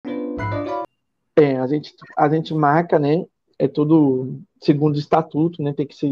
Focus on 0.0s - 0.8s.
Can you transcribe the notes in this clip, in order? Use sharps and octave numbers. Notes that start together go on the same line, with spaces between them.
B3 C#4 D4 F4 B4 C5
A#1 G#2 E5 B5 F#6 C7
D4 F4 C5 D5 D#5
E4 F#4 C#5 D5 F5 B5